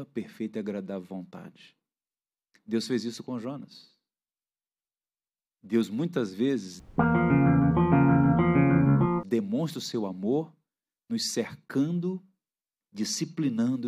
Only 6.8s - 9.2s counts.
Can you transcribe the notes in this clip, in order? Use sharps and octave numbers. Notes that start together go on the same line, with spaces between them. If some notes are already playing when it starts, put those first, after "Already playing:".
E2 A#3
F3
C#3
E2
E2
F3
C#3 A#3
E2
E2
F3
C#3
E2
C#2
F3